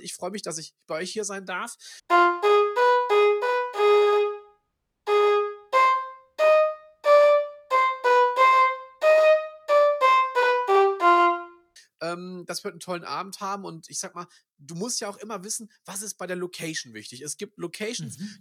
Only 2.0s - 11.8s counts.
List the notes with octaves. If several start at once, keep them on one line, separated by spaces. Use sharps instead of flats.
F4
G#4
B4
G#4
B4
G#4
G#4
C5
D#5
D5
C5
B4
C5
D#5
D5
C5
B4
G4
F4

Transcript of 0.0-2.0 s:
Ich freue mich, dass ich bei euch hier sein darf.